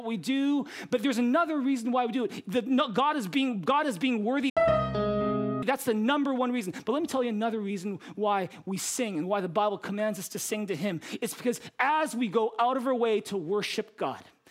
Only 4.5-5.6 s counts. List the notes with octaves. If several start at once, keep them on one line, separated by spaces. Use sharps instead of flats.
E5
C2 D#5
G#3
C3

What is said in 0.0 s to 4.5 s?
we do. But there's another reason why we do it. The, no, God, is being, God is being worthy.